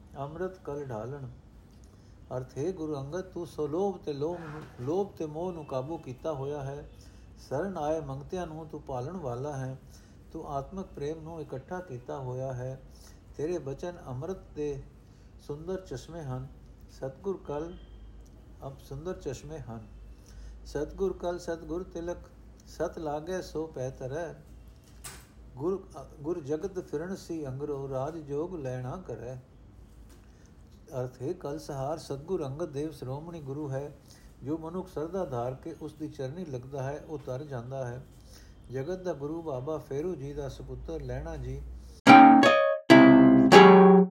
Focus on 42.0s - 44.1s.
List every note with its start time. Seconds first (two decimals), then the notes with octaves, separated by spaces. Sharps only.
42.07 A#3 C#4 D#4 G5
42.43 C#5 D#5
42.90 C#2 C3 E4
43.52 F#3 G4 G#4 C#5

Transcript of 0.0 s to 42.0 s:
ਅੰਮ੍ਰਿਤ, ਕਲ ਢਾਲਣ। ਅਰਥ, ਹੈ ਗੁਰੂ ਅੰਗਦ, ਤੂੰ ਸੋਲੋਭ ਤੇ ਲੋਭ ਨੂੰ, ਲੋਭ ਤੇ ਮੋਹ ਨੂੰ ਕਾਬੂ ਕੀਤਾ ਹੋਇਆ ਹੈ। ਸਰਨ ਆਏ ਮੰਗਤਿਆਂ ਨੂੰ, ਤੂੰ ਪਾਲਣ ਵਾਲਾ ਹੈ। ਤੂੰ ਆਤਮਿਕ ਪ੍ਰੇਮ ਨੂੰ ਇਕੱਠਾ ਕੀਤਾ ਹੋਇਆ ਹੈ। ਤੇਰੇ ਬਚਨ ਅੰਮ੍ਰਿਤ ਦੇ ਸੁੰਦਰ ਚਸ਼ਮੇ ਹਨ। ਸਤਗੁਰ ਕਲ ਅਬ ਸੁੰਦਰ ਚਸ਼ਮੇ ਹਨ। ਸਤਗੁਰ ਕਲ, ਸਤਗੁਰ ਤਿਲਕ, ਸਤ ਲਾਗੇ ਸੋ ਪੈ ਤਰੈ ਗੁਰ ਗੁਰ ਜਗਤ ਫਿਰਨ ਸੀ ਅੰਗਰੋ, ਰਾਜ ਜੋਗ ਲੈਣਾ ਕਰੈ। ਅਰਥ ਹੈ ਕਲ ਸਹਾਰ ਸਤਗੁਰ ਅੰਗਦ ਦੇਵ ਸ਼੍ਰੋਮਣੀ ਗੁਰੂ ਹੈ। ਜੋ ਮਨੁੱਖ ਸਰਦਾ ਧਾਰ ਕੇ ਉਸ ਦੀ ਚਰਨੀ ਲੱਗਦਾ ਹੈ, ਉਹ ਤਰ ਜਾਂਦਾ ਹੈ। ਜਗਤ ਦਾ ਗੁਰੂ ਬਾਬਾ ਫੇਰੂ ਜੀ ਦਾ ਸੁਪੁੱਤਰ ਲੈਣਾ ਜੀ